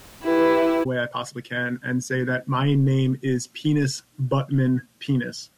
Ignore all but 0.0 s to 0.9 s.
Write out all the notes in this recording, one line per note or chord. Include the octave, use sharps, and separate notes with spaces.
E4 G4 B4